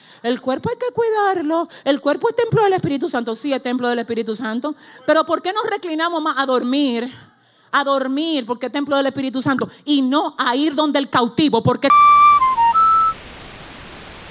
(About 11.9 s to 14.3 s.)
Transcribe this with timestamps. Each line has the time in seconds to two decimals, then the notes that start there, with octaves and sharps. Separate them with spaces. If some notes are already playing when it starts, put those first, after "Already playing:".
Already playing: D6
12.40 C6
12.57 A#5
12.74 E6